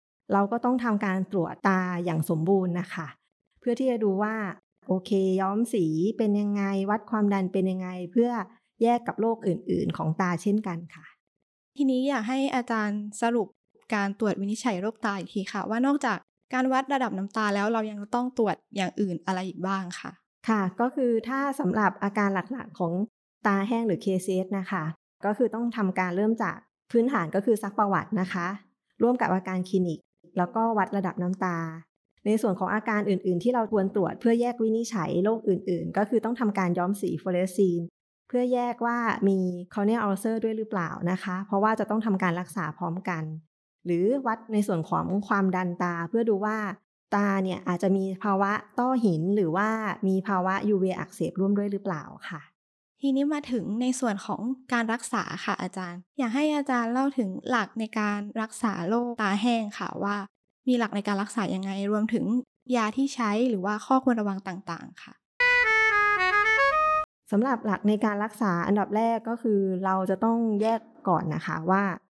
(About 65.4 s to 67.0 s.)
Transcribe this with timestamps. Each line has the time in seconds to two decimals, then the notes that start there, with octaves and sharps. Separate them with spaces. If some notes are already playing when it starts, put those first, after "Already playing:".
Already playing: B4
65.64 A4
65.91 G#4
66.18 F#4
66.31 G#4
66.44 A4
66.58 C#5
66.72 D#5